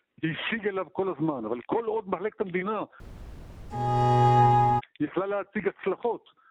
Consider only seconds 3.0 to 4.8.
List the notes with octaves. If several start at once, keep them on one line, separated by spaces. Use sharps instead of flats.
B2 G#4